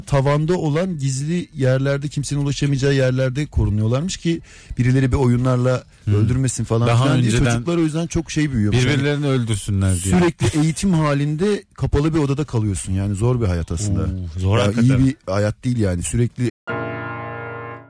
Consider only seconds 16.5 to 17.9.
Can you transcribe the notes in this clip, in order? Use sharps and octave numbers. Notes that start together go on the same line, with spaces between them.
F#1 A#2 D3 E5 F6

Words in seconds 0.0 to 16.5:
tavanda olan gizli yerlerde kimsenin ulaşamayacağı yerlerde korunuyorlarmış ki birileri bir oyunlarla öldürmesin falan Daha filan diye çocuklar o yüzden çok şey büyüyor. Yani Birbirlerini öldürsünler diye. sürekli eğitim halinde kapalı bir odada kalıyorsun yani zor bir hayat aslında. Oo, zor Ya hakikaten. iyi bir hayat değil yani sürekli